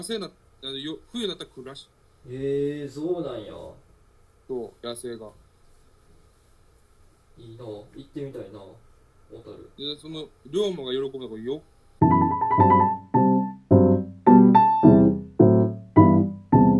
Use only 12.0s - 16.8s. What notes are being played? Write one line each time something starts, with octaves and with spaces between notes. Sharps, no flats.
F#2 E3 B3 A5
B5
A5
B5
A5
B5
G2 F#3 C4 A5
B5
A5
C3 G3 C4 A5
G2 F#3 C4
B2 G3 B3 A5
A5
E2 C3 E3 G3
A2 F#3 C4
G2 E3 G3 B3 B5
E2 C3 G3 B3 A5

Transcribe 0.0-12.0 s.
野生な、あのよ冬になったら来るらしい。へえそうなんやそう、野生が。いいな行ってみたいな小樽で、その、龍馬が喜ぶのがよ、